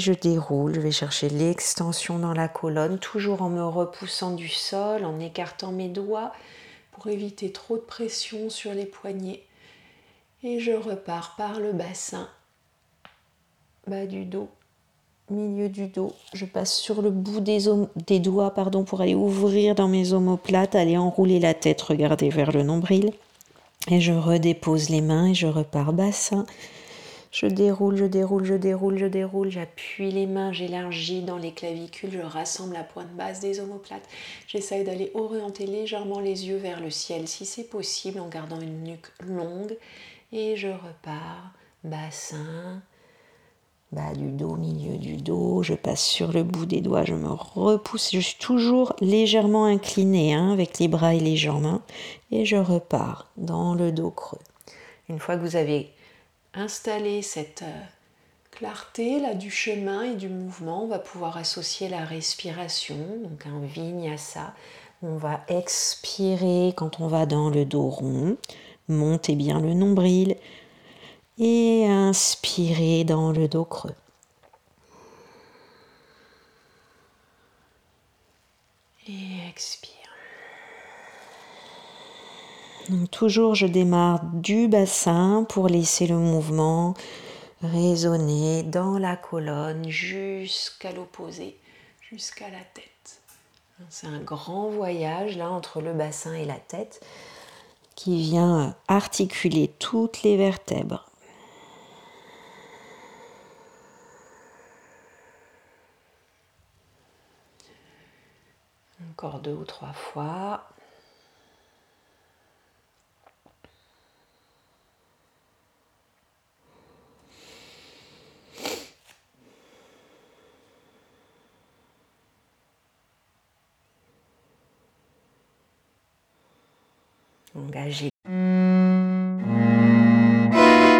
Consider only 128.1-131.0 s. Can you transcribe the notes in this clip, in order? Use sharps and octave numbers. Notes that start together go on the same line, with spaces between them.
F#3
A#2 G#3 A#3
A#3 D#4 F4 F#4 B4 E5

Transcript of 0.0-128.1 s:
je déroule, je vais chercher l'extension dans la colonne, toujours en me repoussant du sol, en écartant mes doigts pour éviter trop de pression sur les poignets. Et je repars par le bassin, bas du dos, milieu du dos. Je passe sur le bout des, doigts pardon, pour aller ouvrir dans mes omoplates, aller enrouler la tête, regarder vers le nombril. Et je redépose les mains et je repars bassin, je déroule, je déroule, je déroule, je déroule, j'appuie les mains, j'élargis dans les clavicules, je rassemble la pointe basse des omoplates. J'essaye d'aller orienter légèrement les yeux vers le ciel si c'est possible en gardant une nuque longue. Et je repars, bassin, du dos, milieu du dos, je passe sur le bout des doigts, je me repousse, je suis toujours légèrement inclinée hein, avec les bras et les jambes, hein. et je repars dans le dos creux. Une fois que vous avez installer cette euh, clarté là du chemin et du mouvement, on va pouvoir associer la respiration, donc un vinyasa. On va expirer quand on va dans le dos rond, montez bien le nombril et inspirer dans le dos creux. Et expire. Donc toujours je démarre du bassin pour laisser le mouvement résonner dans la colonne jusqu'à l'opposé, jusqu'à la tête. C'est un grand voyage là entre le bassin et la tête qui vient articuler toutes les vertèbres. Encore deux ou trois fois. Engagez